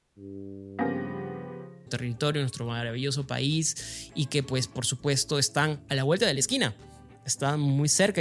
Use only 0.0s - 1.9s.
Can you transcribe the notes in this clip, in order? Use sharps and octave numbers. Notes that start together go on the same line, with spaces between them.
G2
C#3 F3 A#3 B3 C#4 G4 A#4 A#6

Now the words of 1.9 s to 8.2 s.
territorio, en nuestro maravilloso país y que pues por supuesto están a la vuelta de la esquina están muy cerca